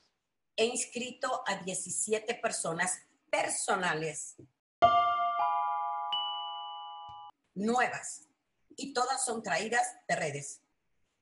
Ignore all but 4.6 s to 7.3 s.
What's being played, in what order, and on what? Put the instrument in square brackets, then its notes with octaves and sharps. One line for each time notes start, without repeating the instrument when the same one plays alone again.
[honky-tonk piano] F5 [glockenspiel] D6 G7
[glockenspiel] G#5 B5
F#7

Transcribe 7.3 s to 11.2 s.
nuevas y todas son traídas de redes.